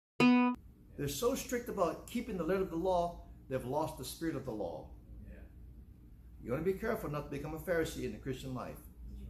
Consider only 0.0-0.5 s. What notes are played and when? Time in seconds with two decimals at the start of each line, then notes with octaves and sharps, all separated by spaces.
0.20 B3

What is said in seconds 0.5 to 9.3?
They're so strict about keeping the letter of the law, they've lost the spirit of the law. Yeah. You want to be careful not to become a Pharisee in the Christian life,